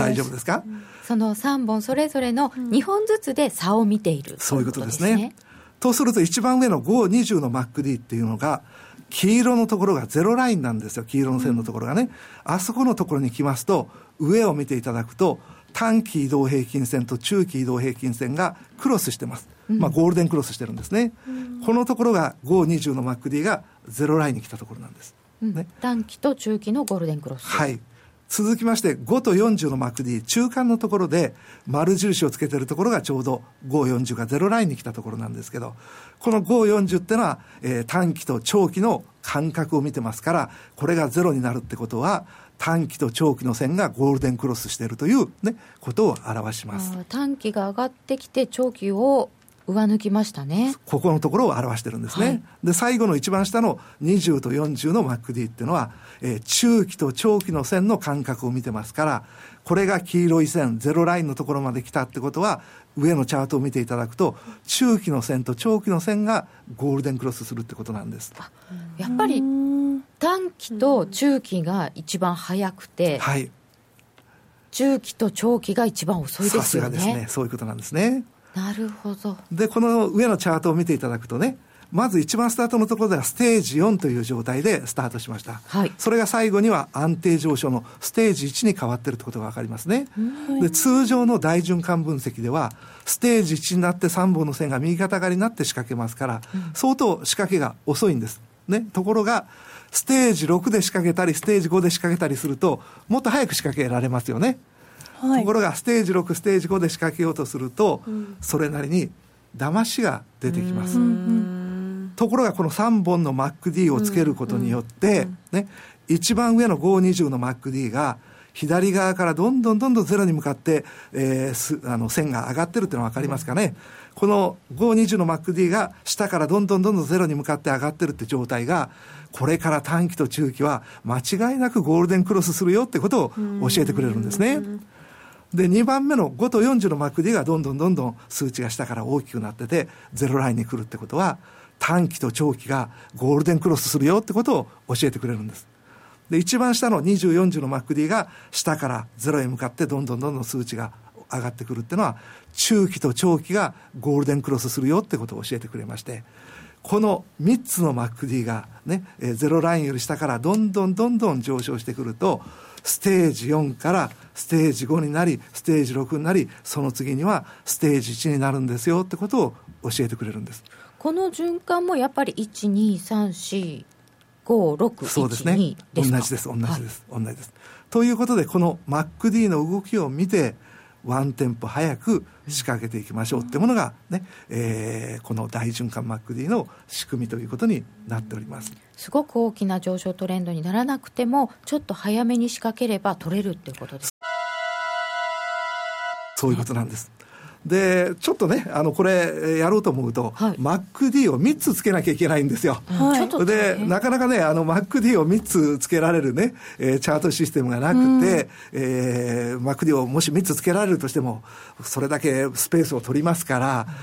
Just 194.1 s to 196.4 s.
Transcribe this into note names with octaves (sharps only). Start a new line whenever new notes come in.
E5 F5 B5 F#6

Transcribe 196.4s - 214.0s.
そういうことなんです で、ちょっとね、あの、これ、やろうと思うと、はい、MacD を3つつけなきゃいけないんですよ。はい、で、なかなかね、あの、MacD を3つつけられるね、えー、チャートシステムがなくて、うん、えー、MacD をもし3つつけられるとしても、それだけスペースを取りますから、